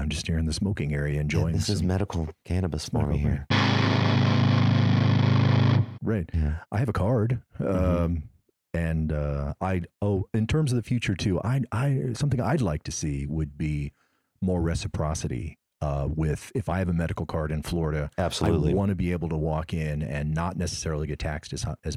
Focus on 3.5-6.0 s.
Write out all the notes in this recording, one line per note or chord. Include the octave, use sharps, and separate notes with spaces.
G#2 C3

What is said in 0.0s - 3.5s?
I'm just here in the smoking area enjoying. this is medical cannabis for me here.